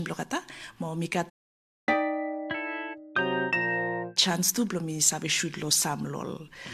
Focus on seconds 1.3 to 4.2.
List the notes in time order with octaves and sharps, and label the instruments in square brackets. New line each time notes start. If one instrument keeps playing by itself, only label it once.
[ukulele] D#4 D5 G5 [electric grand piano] B6
[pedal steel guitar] E4 A4
[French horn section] C3 F#3 [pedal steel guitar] A#5 D#6 [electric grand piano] G6
[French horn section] A#2 F3 [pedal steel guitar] A#5 [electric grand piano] E7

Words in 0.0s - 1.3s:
blo kata. Mo mi got